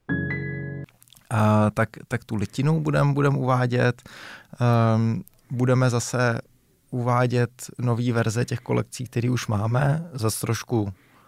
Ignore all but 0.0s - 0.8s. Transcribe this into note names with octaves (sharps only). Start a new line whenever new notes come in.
F#1 F#2 C#3 E3 G#3 G#6
B6